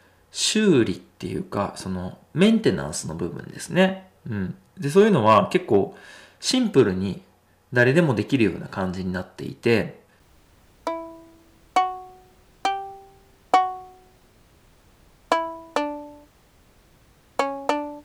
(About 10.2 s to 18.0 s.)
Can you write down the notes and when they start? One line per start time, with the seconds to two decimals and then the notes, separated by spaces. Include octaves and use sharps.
10.87 E4
11.76 F#4
12.65 G4
13.54 F#4
15.32 E4
15.76 D4
17.39 C#4
17.69 D4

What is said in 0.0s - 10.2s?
修理っていうか、そのメンテナンスの部分ですね。うん。で、そういうのは結構シンプルに誰でもできるような感じになっていて、